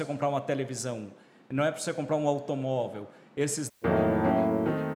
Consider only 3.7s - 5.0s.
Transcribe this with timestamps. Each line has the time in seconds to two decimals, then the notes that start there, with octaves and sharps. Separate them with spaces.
3.84 F2 A2 D#3 F#3 A#3 D#4
4.24 F#3 A#3 C#4
4.66 D#3 A3 C4 D#4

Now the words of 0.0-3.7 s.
comprar uma televisão. Não é para você comprar um automóvel. Esses